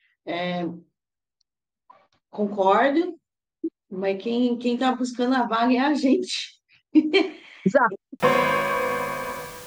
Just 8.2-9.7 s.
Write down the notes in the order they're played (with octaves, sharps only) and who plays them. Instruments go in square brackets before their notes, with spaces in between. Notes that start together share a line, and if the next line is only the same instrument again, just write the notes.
[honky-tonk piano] G#1 B3 C5 C#5